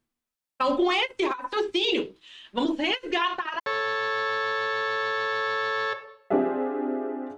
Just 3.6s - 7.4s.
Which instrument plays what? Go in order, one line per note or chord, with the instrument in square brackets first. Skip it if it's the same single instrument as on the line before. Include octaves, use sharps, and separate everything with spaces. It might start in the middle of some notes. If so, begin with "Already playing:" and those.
[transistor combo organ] A4 C#5
[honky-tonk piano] C4 D4 F4 G4 G#4 E5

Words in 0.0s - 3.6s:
Então, com esse raciocínio, vamos resgatar